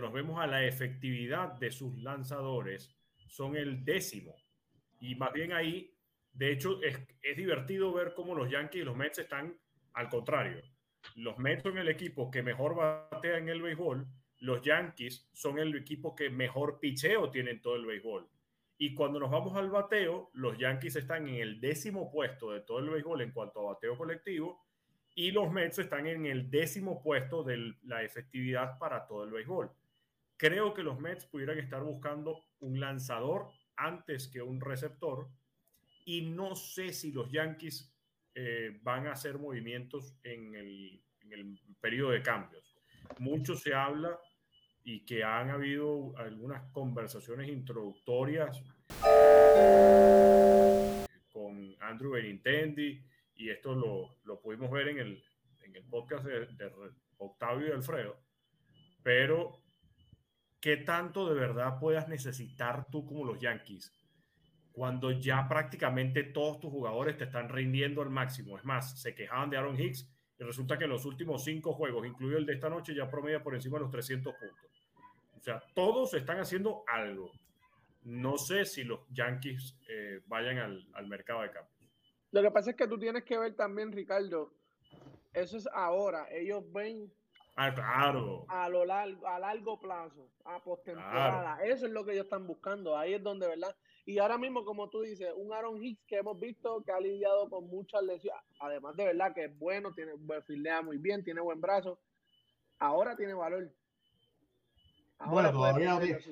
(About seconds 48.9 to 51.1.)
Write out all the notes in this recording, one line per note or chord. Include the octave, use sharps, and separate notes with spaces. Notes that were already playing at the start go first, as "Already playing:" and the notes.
A4 D5 E5 F5 G5 D#6
G#3 G4 C5 D5 F5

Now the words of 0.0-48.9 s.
nos vemos a la efectividad de sus lanzadores, son el décimo. Y más bien ahí de hecho, es, divertido ver cómo los Yankees y los Mets están al contrario. Los Mets son el equipo que mejor batea en el béisbol, los Yankees son el equipo que mejor picheo tiene en todo el béisbol. Y cuando nos vamos al bateo, los Yankees están en el décimo puesto de todo el béisbol en cuanto a bateo colectivo y los Mets están en el décimo puesto de la efectividad para todo el béisbol. Creo que los Mets pudieran estar buscando un lanzador antes que un receptor y no sé si los Yankees eh, van a hacer movimientos en el, periodo de cambios. Mucho se habla y que han habido algunas conversaciones introductorias